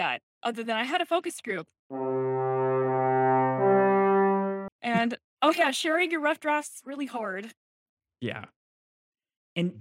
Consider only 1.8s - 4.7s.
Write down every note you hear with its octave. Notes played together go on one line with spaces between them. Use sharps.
C3
C3
G3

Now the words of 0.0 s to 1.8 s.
that, other than I had a focus group,